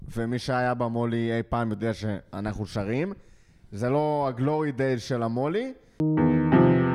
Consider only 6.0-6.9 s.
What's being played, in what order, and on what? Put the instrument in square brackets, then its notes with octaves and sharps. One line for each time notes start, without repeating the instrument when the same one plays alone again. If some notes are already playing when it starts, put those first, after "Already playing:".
Already playing: [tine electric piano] D#3 D#4
[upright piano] E2
C3 F3